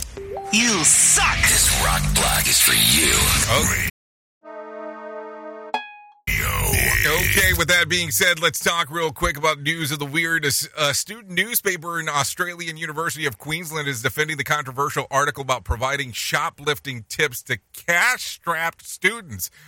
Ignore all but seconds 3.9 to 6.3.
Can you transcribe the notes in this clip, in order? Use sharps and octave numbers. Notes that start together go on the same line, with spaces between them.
A3 D#4
G#5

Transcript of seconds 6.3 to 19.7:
Okay, with that being said, let's talk real quick about news of the weird. A uh, student newspaper in Australian University of Queensland is defending the controversial article about providing shoplifting tips to cash-strapped students.